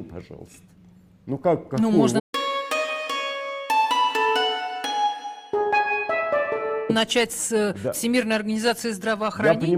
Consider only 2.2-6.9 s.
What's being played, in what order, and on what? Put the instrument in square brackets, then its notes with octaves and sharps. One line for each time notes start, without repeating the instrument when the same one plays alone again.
[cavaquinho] C#5
D#5
C#5
A5
B5
A4
F#5
G#5
[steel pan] G#4
G#5
E5
D5
A4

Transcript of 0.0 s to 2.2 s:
пожалуйста. Ну как? Ну, какую? можно